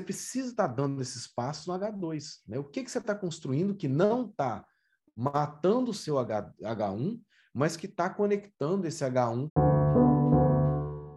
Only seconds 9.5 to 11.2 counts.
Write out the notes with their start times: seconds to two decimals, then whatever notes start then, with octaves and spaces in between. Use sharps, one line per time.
9.56 D2
9.95 D3 B3
10.32 D2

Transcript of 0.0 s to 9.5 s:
precisa estar tá dando esses passos no H2, né? O que, que você está construindo que não está matando o seu H, H1, mas que está conectando esse H1